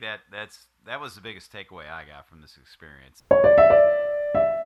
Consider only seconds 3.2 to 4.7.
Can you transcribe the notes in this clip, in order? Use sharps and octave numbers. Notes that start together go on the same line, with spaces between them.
C#5
D5
E5
D5
E5